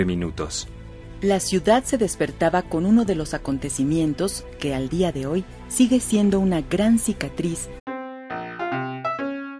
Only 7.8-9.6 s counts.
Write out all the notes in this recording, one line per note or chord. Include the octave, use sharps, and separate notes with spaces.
C4
A#1
F4
C3
E5
C#4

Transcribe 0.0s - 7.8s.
minutos. La ciudad se despertaba con uno de los acontecimientos que al día de hoy sigue siendo una gran cicatriz